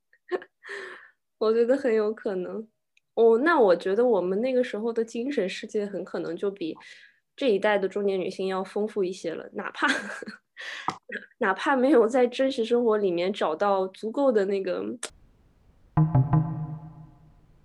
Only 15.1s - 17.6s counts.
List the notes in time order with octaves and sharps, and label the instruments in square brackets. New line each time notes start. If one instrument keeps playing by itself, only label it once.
[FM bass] D#3
C3
D#3